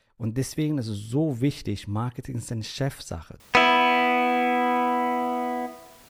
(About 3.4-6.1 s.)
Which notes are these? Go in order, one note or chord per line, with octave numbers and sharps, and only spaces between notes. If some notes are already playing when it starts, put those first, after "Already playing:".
B3 E4